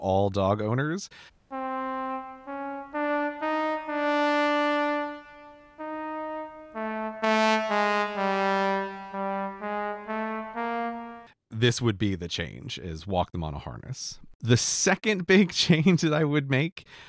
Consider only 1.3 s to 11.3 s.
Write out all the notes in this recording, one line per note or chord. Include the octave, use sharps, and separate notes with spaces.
C4
C#4
D4
D#4
D4
D#4
A3
A3
G#3
G3
G3
G#3
A3
A#3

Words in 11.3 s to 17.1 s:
this would be the change is walk them on a harness. The second big change that I would make